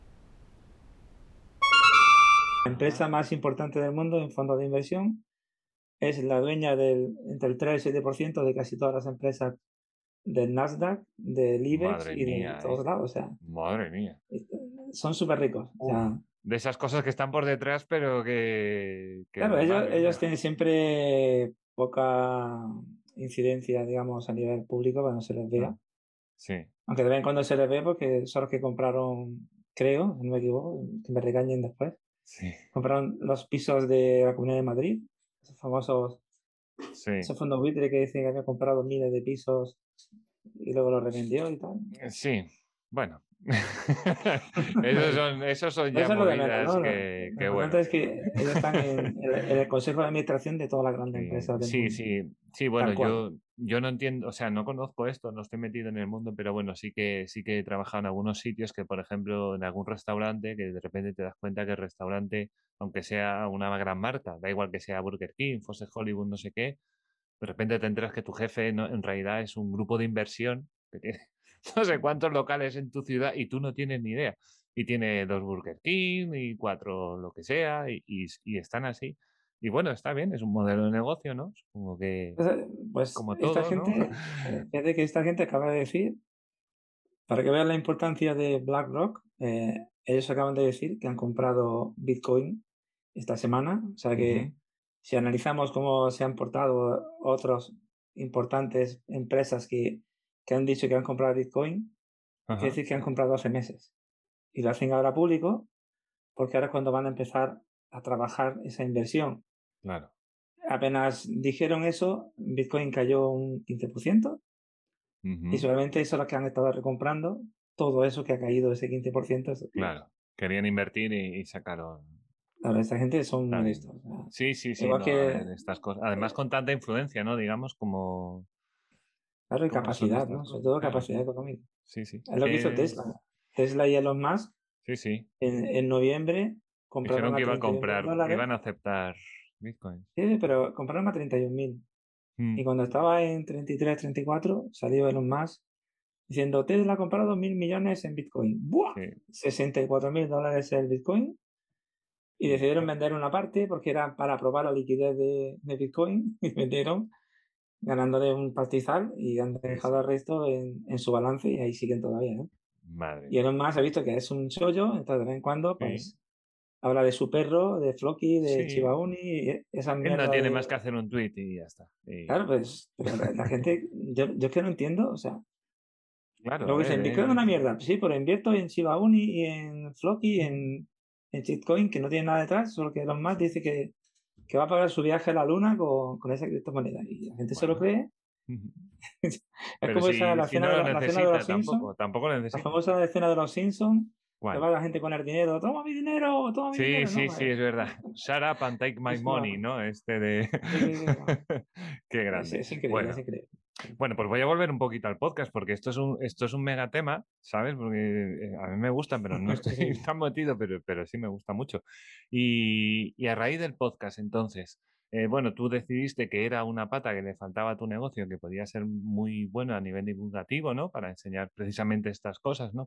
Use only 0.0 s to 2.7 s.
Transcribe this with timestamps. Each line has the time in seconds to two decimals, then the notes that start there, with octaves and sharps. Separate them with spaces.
1.62 C#6
1.73 F6
1.83 E6
1.93 D6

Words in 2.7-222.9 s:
empresa más importante del mundo en fondos de inversión. Es la dueña del entre el 3 y el 7% de casi todas las empresas del Nasdaq, del IBEX y de todos eh. lados. O sea, Madre mía. Son súper ricos. de esas cosas que están por detrás, pero que. claro, ellos, ellos tienen siempre poca incidencia, digamos, a nivel público, para no se les vea. Ah, sí. Aunque de vez en cuando se les ve porque son los que compraron creo, no me equivoco, que me regañen después. Sí. Compraron los pisos de la Comunidad de Madrid, esos famosos, sí. ese fondo buitre que dicen que había comprado miles de pisos y luego los revendió y tal. Sí, Bueno, esos son, esos son ya movidas que, que bueno. es que ellos están en, el consejo de administración de todas las grandes empresas. Sí, sí, sí, bueno, yo, yo no entiendo, o sea, no conozco esto, no estoy metido en el mundo, pero bueno, sí que sí que he trabajado en algunos sitios que, por ejemplo, en algún restaurante, que de repente te das cuenta que el restaurante, aunque sea una gran marca, da igual que sea Burger King, Fosse Hollywood, no sé qué, de repente te enteras que tu jefe no, en realidad es un grupo de inversión que tiene no sé cuántos locales en tu ciudad y tú no tienes ni idea. Y tiene dos Burger King y cuatro lo que sea y, y, están así. Y bueno, está bien, es un modelo de negocio, ¿no? Supongo que... Pues como todo, esta gente, fíjate que esta gente acaba de decir, para que vean la importancia de BlackRock, eh, ellos acaban de decir que han comprado Bitcoin esta semana. O sea que si analizamos cómo se han portado otras importantes empresas que que han dicho que han comprado Bitcoin, quiere decir que han comprado hace meses. Y lo hacen ahora público, porque ahora es cuando van a empezar a trabajar esa inversión. Claro. Apenas dijeron eso, Bitcoin cayó un 15%, y solamente eso es lo que han estado recomprando, todo eso que ha caído ese 15%. claro, querían invertir y, sacaron. Claro, esta gente son claro. sí, sí, sí. estas cosas. Además, con tanta influencia, ¿no? Digamos, como Claro, y capacidad, ¿no? Sobre todo capacidad económica. Sí, sí. Es lo que hizo Tesla. Tesla y Elon Musk. Sí, sí. En, en noviembre compraron. Dijeron que iban a comprar, que iban a aceptar Bitcoin. Sí, pero compraron a 31.000. Mm. Y cuando estaba en 33, 34, salió Elon Musk diciendo: Tesla ha comprado mil millones en Bitcoin. ¡Buah! Sí. 64.000 dólares el Bitcoin. Y decidieron vender una parte porque era para probar la liquidez de, de Bitcoin. Y vendieron ganándole un pastizal y han dejado el resto en, en, su balance y ahí siguen todavía, ¿no? Madre. Y Elon Musk ha visto que es un chollo, entonces de vez en cuando, pues, habla de su perro, de Floki, de sí. Chiba Uni, esa Él no tiene más que hacer un tweet y ya está. Y... Claro, pues, la, gente, yo, yo es que no entiendo, o sea, Claro. Luego dicen, Bitcoin es una mierda. Sí, pero invierto en Shiba Uni y en Floki, en, en Bitcoin, que no tiene nada detrás, solo que Elon Musk dice que que va a pagar su viaje a la luna con, con esa criptomoneda. Y la gente bueno. se lo cree. es Pero como si, esa la, si cena, no la cena de los Simpsons. Tampoco necesita. La famosa escena de los Simpsons. Que va la gente con el dinero, toma mi dinero, toma mi sí, dinero. Sí, no, sí, es verdad. Shut up and take my money, ¿no? Este de. Sí, sí, Qué grande. Es, es increíble, bueno. es increíble. Bueno, pues voy a volver un poquito al podcast porque esto es un, esto es un mega tema, ¿sabes? Porque eh, a mí me gustan, pero no estoy tan metido, pero, pero sí me gusta mucho. Y, y a raíz del podcast, entonces, eh, bueno, tú decidiste que era una pata que le faltaba a tu negocio, que podía ser muy bueno a nivel divulgativo, ¿no? Para enseñar precisamente estas cosas, ¿no?